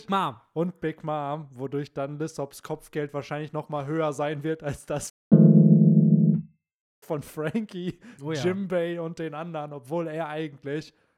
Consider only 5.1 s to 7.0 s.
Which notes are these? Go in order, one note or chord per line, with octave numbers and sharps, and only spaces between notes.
D#3 F3 G#3 A3